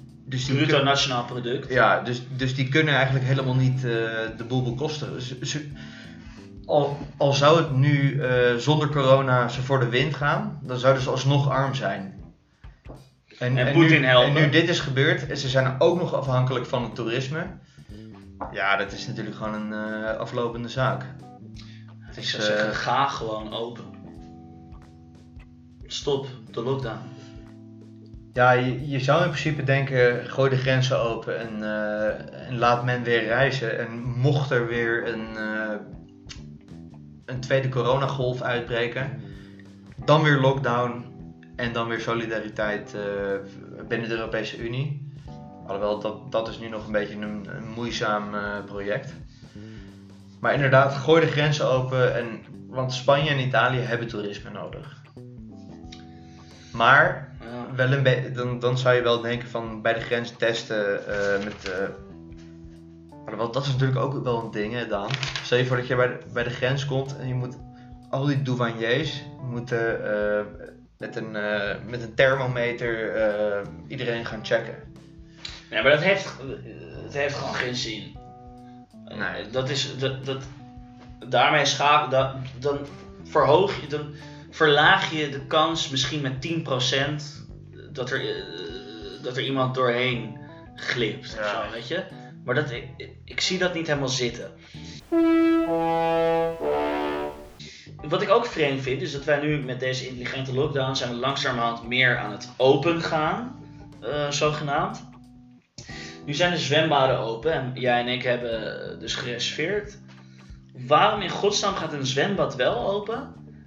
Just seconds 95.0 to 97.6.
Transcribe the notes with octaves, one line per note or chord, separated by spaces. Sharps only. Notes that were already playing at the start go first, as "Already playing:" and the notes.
E4
E3
D2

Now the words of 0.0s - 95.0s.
Dus die, Bruto kun- nationaal product. ja, dus, dus die kunnen eigenlijk helemaal niet de boel bekosten. Ze- ze- al, al zou het nu zonder corona ze voor de wind gaan, dan zouden ze alsnog arm zijn. En Poetin nu, helpen. En nu dit is gebeurd, en ze zijn ook nog afhankelijk van het toerisme. Ja, dat is natuurlijk gewoon een eh, aflopende zaak. Ik is, zeggen, eh, ga gewoon open. Stop de lockdown. Ja, je, je zou in principe denken, gooi de grenzen open en, eh, en laat men weer reizen. En mocht er weer een, een tweede coronagolf uitbreken, dan weer lockdown en dan weer solidariteit eh, binnen de Europese Unie. Alhoewel, dat, dat is nu nog een beetje een, een moeizaam eh, project. Maar inderdaad, gooi de grenzen open, en, want Spanje en Italië hebben toerisme nodig. Maar Ja. wel een dan, dan zou je wel denken van bij de grens testen eh, met. eh, maar wel, dat is natuurlijk ook wel een ding, hè, Daan. Stel je voor dat je bij de, bij de grens komt en je moet al die douaniers moeten met, een, eh, met een thermometer eh, iedereen gaan checken. Nee, maar dat heeft, het heeft gewoon geen zin. Nee. Dat is, dat, dat, daarmee schakel, dat, dan verhoog je, dan verlaag je de kans misschien met 10% dat er, eh, dat er iemand doorheen glipt. of zo, weet je? Maar dat, ik, ik zie dat niet helemaal zitten.